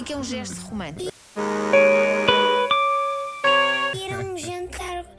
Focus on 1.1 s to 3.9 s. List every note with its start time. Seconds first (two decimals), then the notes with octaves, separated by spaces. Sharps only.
1.37 D#2 G#3
1.73 C#5 D7 D#7
2.28 B4
2.71 D6
3.44 C3 C#5 G#6 F7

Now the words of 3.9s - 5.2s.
Ir a um jantar